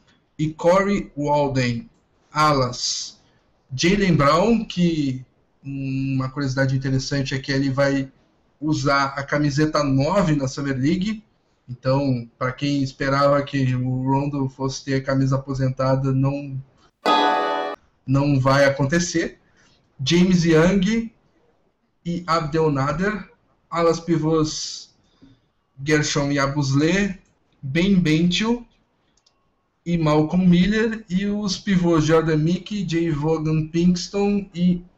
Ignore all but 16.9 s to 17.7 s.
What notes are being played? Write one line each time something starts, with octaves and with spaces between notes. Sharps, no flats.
E2 F3 D4 F#4 G#4 B4 D5 A5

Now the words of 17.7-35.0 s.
não vai acontecer. James Young e Abdel Nader, alas pivôs Gershon Yabusele, Ben Bentil e Malcolm Miller, e os pivôs Jordan Mickey, Jay Vaughan Pinkston e